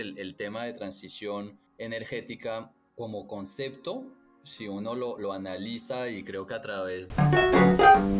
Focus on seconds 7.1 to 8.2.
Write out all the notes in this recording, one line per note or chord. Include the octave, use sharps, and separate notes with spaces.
D3
F#4 E5
D2 C#3 F#3 F#4 B4
G#4 F5 G5
G2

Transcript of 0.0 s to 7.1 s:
el, tema de transición energética como concepto si uno lo, analiza y creo que a través